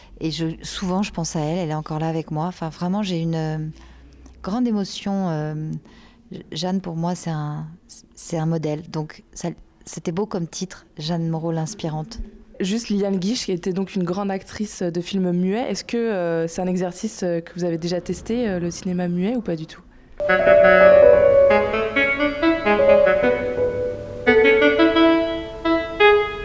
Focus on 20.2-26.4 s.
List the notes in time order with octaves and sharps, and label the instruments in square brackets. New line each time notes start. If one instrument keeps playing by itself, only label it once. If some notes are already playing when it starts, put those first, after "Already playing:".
Already playing: [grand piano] D5
[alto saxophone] F#3
[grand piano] E5
[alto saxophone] F#3 [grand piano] D5
[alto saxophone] F#3
[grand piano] D5
C#5
B4
C#5
[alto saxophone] G#3
A3
C#4
D4
E4
G#3
[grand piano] C#5
[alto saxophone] G#3 [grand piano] D5
[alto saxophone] F#3
[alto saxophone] B3 [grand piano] B4
[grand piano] B4
[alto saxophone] B3 [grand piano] A4
[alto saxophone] C#4
D4
E4
E4
E4
G#4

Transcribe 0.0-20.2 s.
Et je, souvent, je pense à elle. Elle est encore là avec moi. Enfin, vraiment, j'ai une euh, grande émotion. euh, Jeanne, pour moi, c'est un, c'est un modèle. Donc, c'était beau comme titre, Jeanne Moreau, l'inspirante. Juste Liliane Guiche, qui était donc une grande actrice de films muets. Est-ce que euh, c'est un exercice euh, que vous avez déjà testé, euh, le cinéma muet, ou pas du tout?